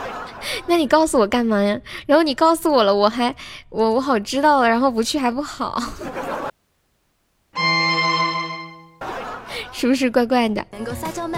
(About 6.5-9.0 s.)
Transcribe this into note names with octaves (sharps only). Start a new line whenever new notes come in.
E3 C6